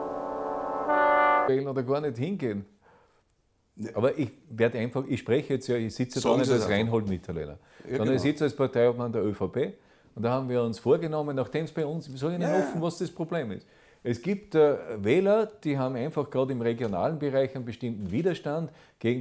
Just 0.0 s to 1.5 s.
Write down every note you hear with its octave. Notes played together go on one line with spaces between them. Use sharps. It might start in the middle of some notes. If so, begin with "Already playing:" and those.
Already playing: F#2 D3 A3 C4
G2 F#3 B3 D4